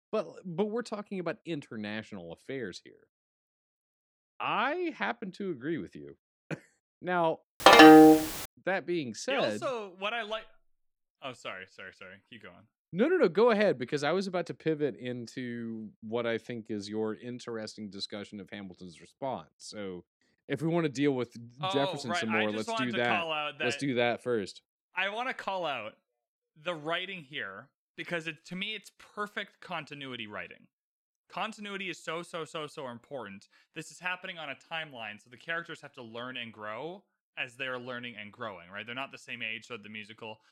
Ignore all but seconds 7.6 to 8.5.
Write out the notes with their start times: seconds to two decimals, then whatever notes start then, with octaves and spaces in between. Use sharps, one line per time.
7.66 G3
7.73 A#3
7.79 D#3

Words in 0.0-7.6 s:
But but we're talking about international affairs here. I happen to agree with you. now